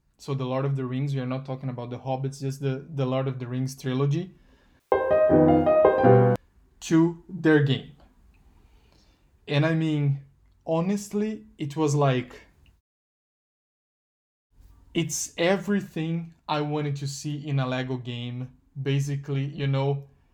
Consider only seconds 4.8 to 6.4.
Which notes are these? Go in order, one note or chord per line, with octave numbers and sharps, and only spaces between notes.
C5
D#5
F2 D#3 B3 D#5
F5
D#5
C5
G5
B2 G3 B3 F5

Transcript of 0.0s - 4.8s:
So the lord of the rings we are not talking about the hobbits just the, the lord of the rings trilogy